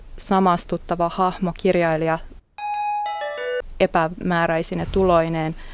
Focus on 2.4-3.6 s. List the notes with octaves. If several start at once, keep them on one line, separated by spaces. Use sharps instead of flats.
G#5
G#5
E5
D5
B4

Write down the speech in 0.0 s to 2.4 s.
samastuttava hahmo kirjailija